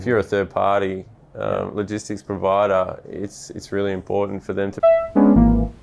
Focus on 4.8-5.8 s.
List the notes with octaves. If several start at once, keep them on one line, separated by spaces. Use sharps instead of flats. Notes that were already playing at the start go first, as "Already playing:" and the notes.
E5
G#3 B3 C#4 D4
G#1 E3 A#3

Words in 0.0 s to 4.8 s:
if you're a third party um, logistics provider, it's it's really important for them to